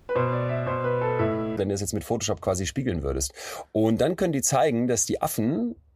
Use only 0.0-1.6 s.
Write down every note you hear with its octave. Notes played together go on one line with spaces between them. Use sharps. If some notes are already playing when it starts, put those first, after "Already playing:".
B4
B2 C5
D5
E5
B2 C5
B4
A4
A2 E4